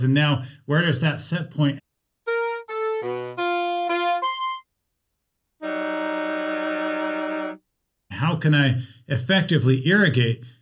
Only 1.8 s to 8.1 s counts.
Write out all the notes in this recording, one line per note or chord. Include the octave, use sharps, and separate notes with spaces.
A#4
A4
B2
F4
F4
C6
F#3 G3 D#4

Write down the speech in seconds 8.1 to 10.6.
How can I effectively irrigate?